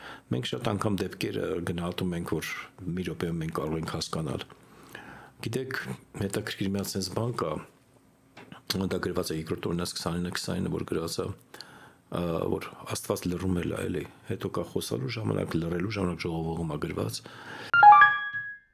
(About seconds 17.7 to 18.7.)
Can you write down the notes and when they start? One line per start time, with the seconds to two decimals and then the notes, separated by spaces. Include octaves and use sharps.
17.74 F6
17.83 G#5
17.92 D6
18.01 G#6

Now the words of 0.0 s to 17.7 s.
Մենք շատ անգամ դեպքեր գնահատում ենք, որ մի րոպեում մենք կարող ենք հասկանալ։ Գիտեք, հետաքրքիր մի sense բան կա, դա գրված է երկրորդ օրինաց 29-29, որ գրված է որ Աստված լռում է էլի հետո կա խոսալու ժամանակ լռելու ժամանակ ժողովողում է գրված